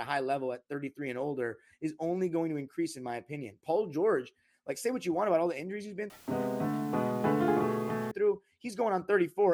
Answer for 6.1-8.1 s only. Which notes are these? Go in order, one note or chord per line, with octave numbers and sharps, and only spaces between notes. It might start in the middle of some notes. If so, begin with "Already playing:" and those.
C3 G#3 B3
D3 A3
B2 G#3 B3
D3 A3 G#4 B4
F4
G#4
B2 A3
B2 A3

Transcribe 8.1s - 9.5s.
through, he's going on 34